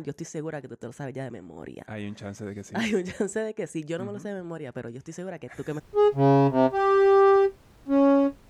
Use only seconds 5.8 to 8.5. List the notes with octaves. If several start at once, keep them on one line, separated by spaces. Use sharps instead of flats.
G#4
C#3
C3
G4
C#4